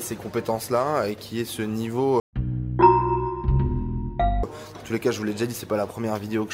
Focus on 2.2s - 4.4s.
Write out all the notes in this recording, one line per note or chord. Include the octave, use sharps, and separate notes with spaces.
B1
F4 F#4 A#5
C2 C#3
E1
G1 F5